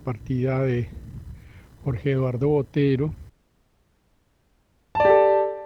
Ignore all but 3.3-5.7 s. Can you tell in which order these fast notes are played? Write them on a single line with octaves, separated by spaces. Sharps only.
A5 D5 G4 A4